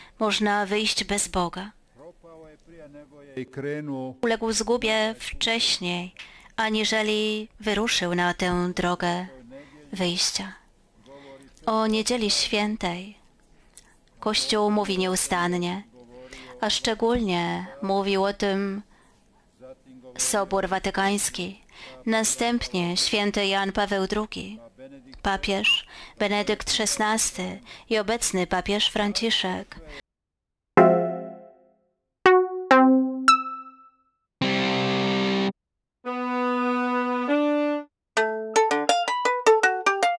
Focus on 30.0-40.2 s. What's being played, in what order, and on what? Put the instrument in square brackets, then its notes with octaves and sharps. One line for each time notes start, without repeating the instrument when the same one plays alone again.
[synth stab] F3 G#3 C4 F4 F#4 E5
[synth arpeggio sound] F#4
C4
E6
[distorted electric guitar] G3 C4
[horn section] B3
D4
[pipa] A3
A4
D3
F5
B5
B4
A4
F#4
G4
F5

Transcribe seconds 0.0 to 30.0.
można wyjść bez Boga? Uległ zgubie wcześniej, aniżeli wyruszył na tę drogę wyjścia. O niedzieli świętej Kościół mówi nieustannie, a szczególnie mówił o tym Sobór Watykański, następnie święty Jan Paweł II, papież Benedykt XVI i obecny papież Franciszek.